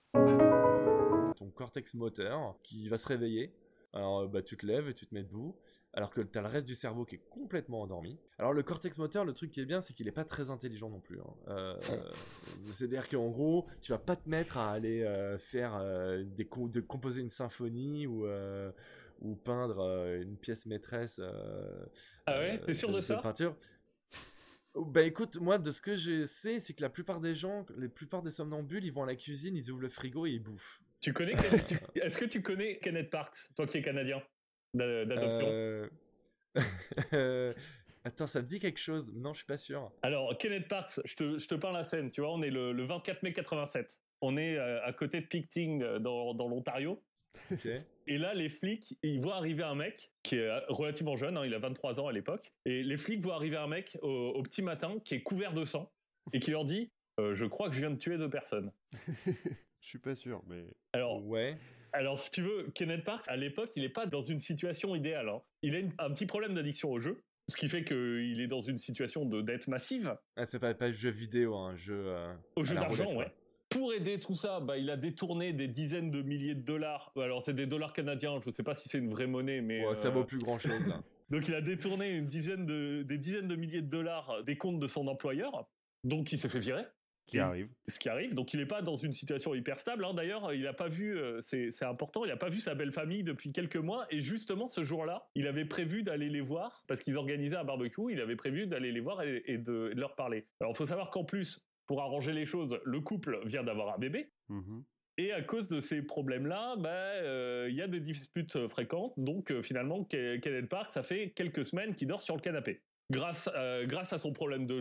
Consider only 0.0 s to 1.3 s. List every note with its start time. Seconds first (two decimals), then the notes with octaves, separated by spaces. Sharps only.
0.14 B2 G#3 C#4
0.27 C#4
0.39 D#4
0.51 B4
0.64 B4
0.75 B4
0.87 A4
0.99 G#4
1.12 E4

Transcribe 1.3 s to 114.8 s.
ton cortex moteur qui va se réveiller, Alors, bah, tu te lèves et tu te mets debout, alors que t'as le reste du cerveau qui est complètement endormi. Alors, le cortex moteur, le truc qui est bien, c'est qu'il est pas très intelligent non plus. Hein. Euh, C'est-à-dire qu'en gros, tu vas pas te mettre à aller euh, faire euh, des de composer une symphonie ou euh, ou peindre une pièce maîtresse. ah ouais, t'es sûr de, de ça? peinture. Bah écoute, moi de ce que je sais, c'est que la plupart des gens, les plupart des somnambules, ils vont à la cuisine, ils ouvrent le frigo et ils bouffent. Tu connais Est-ce que tu connais Kenneth Parks, toi qui es canadien d'adoption euh... Attends, ça me dit quelque chose Non, je suis pas sûr. Alors, Kenneth Parks, je te, je te parle la scène. Tu vois, on est le, 24 mai 87. On est euh, à côté de Picting euh, dans, dans l'Ontario. Et là, les flics, ils voient arriver un mec qui est euh, relativement jeune, hein, il a 23 ans à l'époque. Et les flics voient arriver un mec au, petit matin qui est couvert de sang et qui leur dit Je crois que je viens de tuer deux personnes. Je suis pas sûr, mais. Alors, ouais. Alors, si tu veux, Kenneth Parks, à l'époque, il n'est pas dans une situation idéale. Hein. Il a un petit problème d'addiction au jeu, ce qui fait qu'il est dans une situation de dette massive. Ah, c'est pas, pas jeu vidéo, un jeu. Euh, au jeu d'argent, ouais. Pour aider tout ça, bah, il a détourné des dizaines de milliers de dollars. Alors, c'est des dollars canadiens, je ne sais pas si c'est une vraie monnaie, mais. Ouais, ça euh, vaut plus grand chose, là. Donc, il a détourné une dizaine de, des dizaines de milliers de dollars des comptes de son employeur. Donc, il s'est fait virer. Qui arrive. Ce qui arrive. Donc il n'est pas dans une situation hyper stable. Hein. D'ailleurs, il n'a pas vu, euh, c'est important, il n'a pas vu sa belle famille depuis quelques mois. Et justement, ce jour-là, il avait prévu d'aller les voir parce qu'ils organisaient un barbecue. Il avait prévu d'aller les voir et, de, leur parler. Alors il faut savoir qu'en plus, pour arranger les choses, le couple vient d'avoir un bébé. Mm-hmm. Et à cause de ces problèmes-là, bah, euh, il y a des disputes fréquentes. Donc euh, finalement, Kenneth Park, ça fait quelques semaines qu'il dort sur le canapé. Grâce, grâce à son problème de